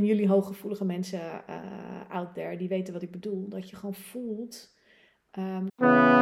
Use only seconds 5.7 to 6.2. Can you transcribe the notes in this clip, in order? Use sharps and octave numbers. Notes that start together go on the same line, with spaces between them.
C#3 E3 B3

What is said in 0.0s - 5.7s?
jullie hooggevoelige mensen uh, out there, die weten wat ik bedoel. Dat je gewoon voelt um,